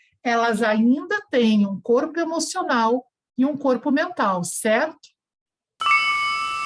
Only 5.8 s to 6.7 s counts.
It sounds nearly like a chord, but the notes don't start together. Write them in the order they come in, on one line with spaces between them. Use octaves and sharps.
E6 D6 C#7